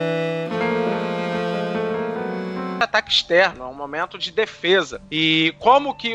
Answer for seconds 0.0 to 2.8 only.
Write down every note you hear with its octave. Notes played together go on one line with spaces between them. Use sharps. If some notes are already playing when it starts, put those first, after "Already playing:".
Already playing: E3 D4
F3 A3
A#3
A3
G#3
A3
A3
G#3
A3
A3
A#3
F#3 B3
C4